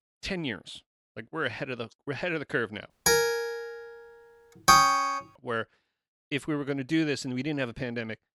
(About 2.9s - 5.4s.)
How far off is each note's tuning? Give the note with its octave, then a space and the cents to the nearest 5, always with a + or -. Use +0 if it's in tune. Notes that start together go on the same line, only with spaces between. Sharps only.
A#4 +0 G#5 +0
C#4 +0 G5 +0 D#6 +0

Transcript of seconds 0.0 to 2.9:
ten years. Like we're ahead of the we're ahead of the curve now.